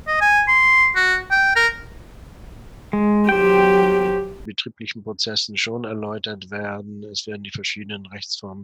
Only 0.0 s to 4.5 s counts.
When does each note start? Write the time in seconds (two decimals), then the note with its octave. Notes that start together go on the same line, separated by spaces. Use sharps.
0.07 D#5
0.21 G#5
0.47 C6
0.95 F#4
1.31 G5
1.55 A#4
2.93 G#3
3.29 F#3 G4 C5 G5